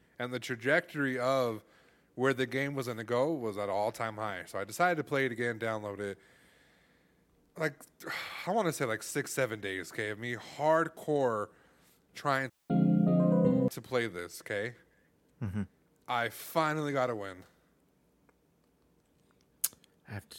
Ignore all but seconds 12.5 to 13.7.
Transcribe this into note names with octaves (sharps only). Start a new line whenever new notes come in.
D3 F3 G#3 C4 F5
D3 F3 G#3 C4 D#5
C5
B4
C3 G3 C4 B4